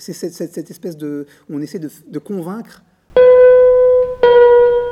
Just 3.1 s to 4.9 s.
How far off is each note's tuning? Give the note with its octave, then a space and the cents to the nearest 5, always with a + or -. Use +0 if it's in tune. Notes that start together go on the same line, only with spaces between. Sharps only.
B4 +30
B4 -40